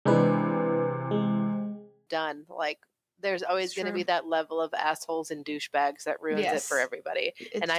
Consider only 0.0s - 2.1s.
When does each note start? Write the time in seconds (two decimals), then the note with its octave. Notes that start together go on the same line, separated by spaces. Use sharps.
0.05 C3 E3 G#3 D4 B4
1.11 G#3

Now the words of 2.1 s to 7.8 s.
done, like there's always going to be that level of assholes and douchebags that ruins it for everybody. It's- and I